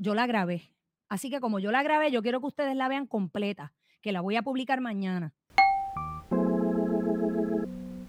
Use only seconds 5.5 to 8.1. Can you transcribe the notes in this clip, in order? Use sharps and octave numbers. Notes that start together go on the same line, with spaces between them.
G5
D#2 D6
F#3 A3 B3 E4 G#4 C5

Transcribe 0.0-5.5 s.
yo la grabé. Así que como yo la grabé, yo quiero que ustedes la vean completa, que la voy a publicar mañana